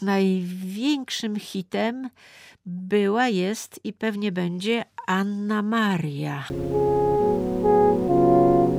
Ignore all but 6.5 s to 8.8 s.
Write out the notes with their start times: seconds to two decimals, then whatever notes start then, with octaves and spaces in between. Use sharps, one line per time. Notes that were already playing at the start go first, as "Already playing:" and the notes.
Already playing: F2 C#3 F3
6.73 G#4
7.18 A2 F#3 B3
7.63 G#4
8.08 C#3 F#3 B3 F4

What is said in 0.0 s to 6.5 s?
największym hitem była, jest i pewnie będzie Anna Maria,